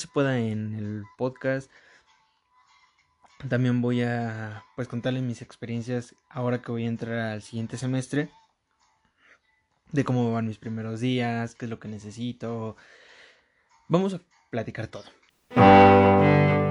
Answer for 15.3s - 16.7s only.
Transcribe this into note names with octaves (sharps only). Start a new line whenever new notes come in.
G2 B3
D3